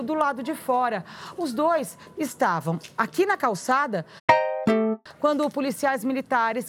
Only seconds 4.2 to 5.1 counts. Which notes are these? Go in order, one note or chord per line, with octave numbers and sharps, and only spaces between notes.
C5 D#5 G5 A#5
A3 G4 A4